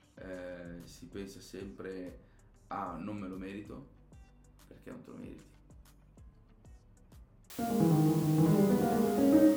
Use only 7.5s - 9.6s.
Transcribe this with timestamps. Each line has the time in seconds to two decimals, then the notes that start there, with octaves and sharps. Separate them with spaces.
7.58 A#3
7.70 G#3
7.80 E3
7.90 D#3
8.06 E3
8.22 D#3
8.38 E3
8.46 G#3
8.54 G3
8.70 B3
8.81 A#3
8.92 G#3
9.04 A#3
9.18 C#4
9.32 D#4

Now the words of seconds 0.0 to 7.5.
eh, si pensa sempre a ah, non me lo merito perché non te lo meriti.